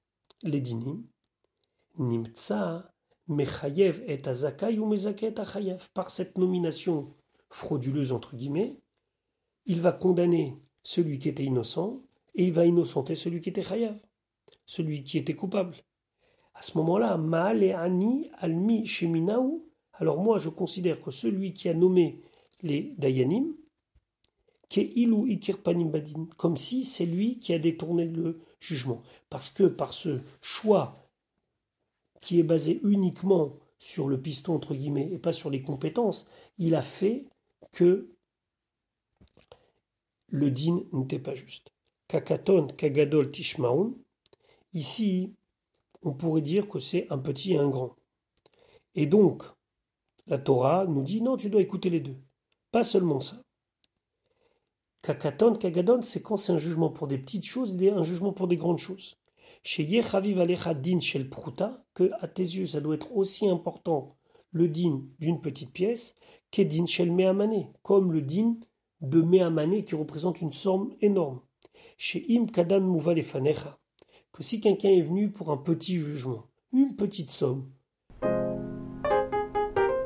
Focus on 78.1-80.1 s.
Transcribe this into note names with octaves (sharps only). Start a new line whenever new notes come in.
C3 F3 G#3 C5 D#5
D5
G#4 C5
G#4
G#4
G4 A#4
C5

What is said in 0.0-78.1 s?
les dinim. Nimtsa Mechayev et Azakai ou Mezaket Achayev. Par cette nomination frauduleuse, entre guillemets, il va condamner celui qui était innocent et il va innocenter celui qui était Chayav, celui qui était coupable. À ce moment-là, Maal Ani Almi Sheminaou, alors moi je considère que celui qui a nommé les Dayanim, Panim Badin, comme si c'est lui qui a détourné le jugement. Parce que par ce choix qui est basé uniquement sur le piston, entre guillemets, et pas sur les compétences, il a fait que le din n'était pas juste. Kakaton, kagadol, tishmaun. Ici, on pourrait dire que c'est un petit et un grand. Et donc, la Torah nous dit non, tu dois écouter les deux. Pas seulement ça. Kakaton, kagadon, c'est quand c'est un jugement pour des petites choses et un jugement pour des grandes choses. Chez Yechaviv Alecha Din Shel Pruta, que à tes yeux ça doit être aussi important le din d'une petite pièce qu'Edin Shel Mehamane, comme le din de Mehamane qui représente une somme énorme. Chez Im Kadan Muvalefanecha, que si quelqu'un est venu pour un petit jugement, une petite somme,